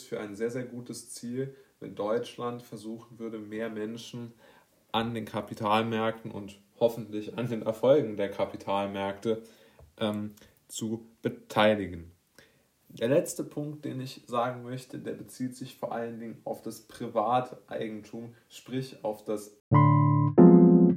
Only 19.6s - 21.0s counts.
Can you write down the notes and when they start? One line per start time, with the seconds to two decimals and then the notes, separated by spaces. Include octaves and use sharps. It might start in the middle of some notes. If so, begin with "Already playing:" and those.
19.72 A2 D3 D4 B5 C6
20.38 F3 F#3 G#3 B3 C4 F4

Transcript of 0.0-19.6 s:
für ein sehr, sehr gutes Ziel, wenn Deutschland versuchen würde, mehr Menschen an den Kapitalmärkten und hoffentlich an den Erfolgen der Kapitalmärkte ähm, zu beteiligen. Der letzte Punkt, den ich sagen möchte, der bezieht sich vor allen Dingen auf das Privateigentum, sprich auf das